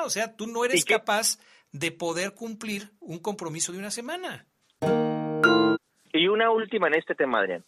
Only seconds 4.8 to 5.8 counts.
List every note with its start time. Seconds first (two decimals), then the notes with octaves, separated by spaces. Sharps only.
4.82 D#3 A#3
5.44 A2 F4 F6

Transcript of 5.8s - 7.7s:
Y una última en este tema, Adrián.